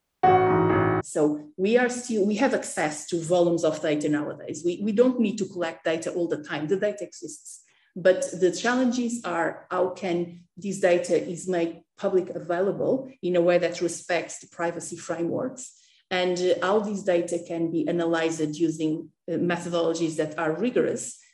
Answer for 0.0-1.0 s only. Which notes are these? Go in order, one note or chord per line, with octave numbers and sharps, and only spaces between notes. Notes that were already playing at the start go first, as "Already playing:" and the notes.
A1 F#4
G#2 E3
A1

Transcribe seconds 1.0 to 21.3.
So we are still, we have access to volumes of data nowadays. We, we don't need to collect data all the time. The data exists. But the challenges are how can this data is made public available in a way that respects the privacy frameworks. And how this data can be analyzed using uh, methodologies that are rigorous